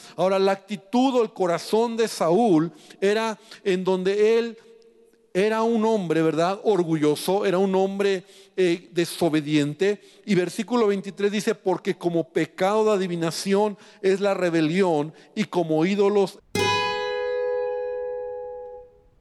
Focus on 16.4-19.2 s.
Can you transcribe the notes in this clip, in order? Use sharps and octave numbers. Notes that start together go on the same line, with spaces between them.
G#4 B4